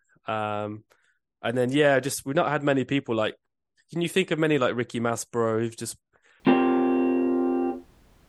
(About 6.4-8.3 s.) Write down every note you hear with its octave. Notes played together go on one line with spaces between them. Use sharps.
C4 F4 G4 A#4 C#5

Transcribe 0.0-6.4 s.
Um, and then yeah, just we've not had many people like. Can you think of many like Ricky Maspero who've just